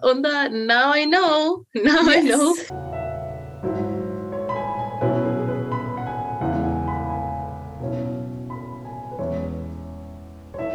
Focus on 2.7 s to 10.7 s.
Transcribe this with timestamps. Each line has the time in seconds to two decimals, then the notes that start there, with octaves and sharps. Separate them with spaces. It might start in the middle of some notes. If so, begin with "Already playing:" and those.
Already playing: E2 C#3 F#3 F#5
2.92 E5
3.63 G#2 F#3 E4
4.32 C#5
4.49 B5
4.56 G#5
4.79 G#5
5.01 B2 F#3 C#4 E4 B4
5.25 G#4
5.39 G#4
5.48 B4
5.72 B5
5.97 F#5
6.07 G#5
6.41 E2 C#3 G#3 E4 F#5
6.53 F#5
6.64 G#5
6.88 B5
7.10 G#5
7.80 B2 F#3 C#4 E4
8.50 B5
8.85 G#5
9.11 B4
9.18 E2 E3 G#3 C#4 E4 C#5
10.54 C#5
10.58 E4 E5